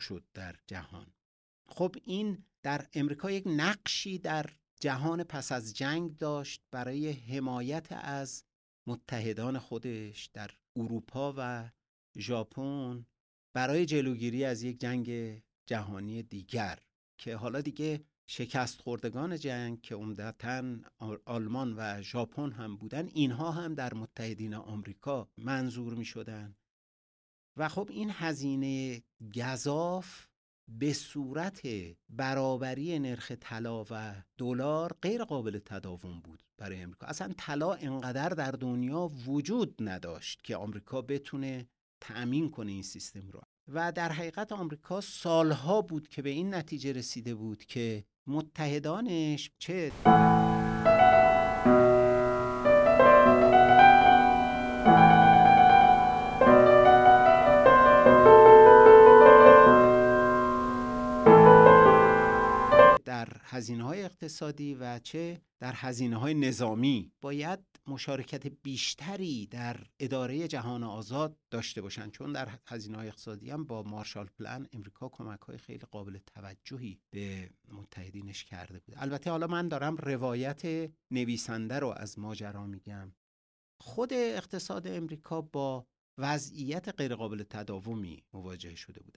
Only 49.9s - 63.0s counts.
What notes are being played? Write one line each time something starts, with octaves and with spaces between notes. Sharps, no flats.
A2 E3 F#5
E5
F#5
E5
B2
D5
E5
C5
D5
B2 E5
E5
F#5
F#5
G5
G5
F#5
A2 E3 F#5
G5
F#5
G5
F#5
G5
F#5
G5
F#5
C5
B2 D5
D5
F#5
F#5
E5
E5
D5
C5
D5
B2 C5
A4
A4
B4
A4
B4
D5
C5
D5
C5
B2
A2 E3 A4
B4
C5
G4
D5
C5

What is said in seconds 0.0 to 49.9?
شد در جهان. خب این در امریکا یک نقشی در جهان پس از جنگ داشت برای حمایت از متحدان خودش در اروپا و ژاپن برای جلوگیری از یک جنگ جهانی دیگر که حالا دیگه شکست خوردگان جنگ که عمدتا آلمان و ژاپن هم بودن اینها هم در متحدین آمریکا منظور می شدن و خب این هزینه گذاف به صورت برابری نرخ طلا و دلار غیر قابل تداوم بود برای امریکا. اصلا طلا انقدر در دنیا وجود نداشت که آمریکا بتونه تأمین کنه این سیستم رو. و در حقیقت آمریکا سالها بود که به این نتیجه رسیده بود که متحدانش چه